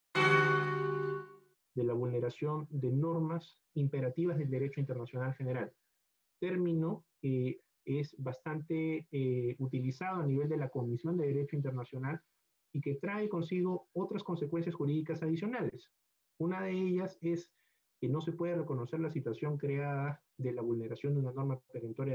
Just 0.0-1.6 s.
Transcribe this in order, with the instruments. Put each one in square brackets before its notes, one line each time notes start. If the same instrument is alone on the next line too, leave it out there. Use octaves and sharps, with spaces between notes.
[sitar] D3 G3 F#4